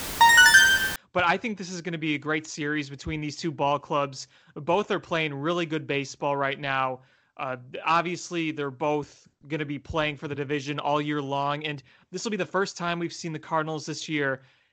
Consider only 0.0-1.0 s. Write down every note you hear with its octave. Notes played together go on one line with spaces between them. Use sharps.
A#5
A#6
F#6
A6
G6